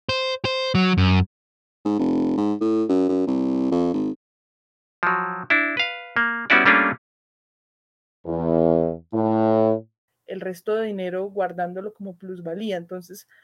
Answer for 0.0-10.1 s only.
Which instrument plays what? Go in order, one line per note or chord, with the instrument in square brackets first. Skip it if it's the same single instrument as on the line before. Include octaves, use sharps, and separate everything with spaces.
[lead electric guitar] C5
C5
F#3
F#2
[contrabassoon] G#2
F1
G#2
A2
F#2
F#2
C2
F2
G#1
[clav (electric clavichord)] F3 F#3
D4 E4
B4 F5
A#3
G3 B3 C#4 E4 F#4 D5
G3 A3 A#3 C#4 D4 F4
[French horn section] E2
A2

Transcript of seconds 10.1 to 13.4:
el resto de dinero guardándolo como plusvalía. Entonces,